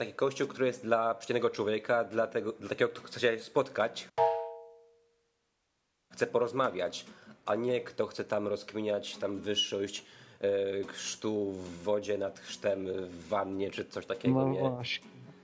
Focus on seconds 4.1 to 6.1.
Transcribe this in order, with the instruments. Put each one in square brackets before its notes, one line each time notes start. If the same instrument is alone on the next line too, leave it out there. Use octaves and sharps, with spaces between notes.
[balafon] A#4 E5 G#5 A#5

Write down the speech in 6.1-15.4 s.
chce porozmawiać, a nie kto chce tam rozkminiać tam wyższość chrztu w wodzie nad chrztem w wannie czy coś takiego. No nie? właśnie.